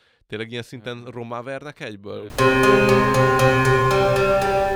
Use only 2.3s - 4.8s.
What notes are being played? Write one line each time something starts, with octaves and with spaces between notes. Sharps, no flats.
C3
G#3
C3
C3
C3
C3
G3
G3
G3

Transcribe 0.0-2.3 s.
tényleg ilyen szinten rommá vernek egyből, Ja.